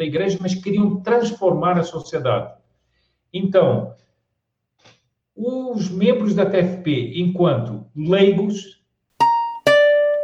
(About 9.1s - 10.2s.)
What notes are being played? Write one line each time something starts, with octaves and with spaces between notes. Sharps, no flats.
A#5
D5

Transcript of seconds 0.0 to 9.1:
igreja, mas queriam transformar a sociedade. Então, os membros da TFP, enquanto leigos,